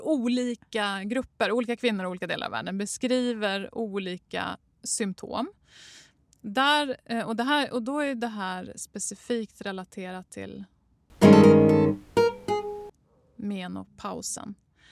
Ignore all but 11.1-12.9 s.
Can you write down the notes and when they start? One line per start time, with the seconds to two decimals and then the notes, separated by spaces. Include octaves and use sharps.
11.21 G2 D#3 G#3 C#4 A#4
11.32 A4
11.43 A#4
11.69 A4
12.17 A#4
12.48 G#4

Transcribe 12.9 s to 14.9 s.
menopausen.